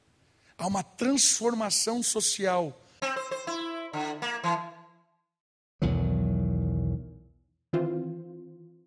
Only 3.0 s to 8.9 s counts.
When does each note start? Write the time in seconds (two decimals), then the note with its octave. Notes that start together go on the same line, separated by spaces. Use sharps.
3.02 C4
3.16 C5
3.31 C5
3.47 E4
3.93 D3
4.22 A#3
4.44 E3
5.82 B1 E2 D#3 F#3
7.73 D#3 E3 C4 F4 C5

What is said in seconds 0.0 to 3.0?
Há uma transformação social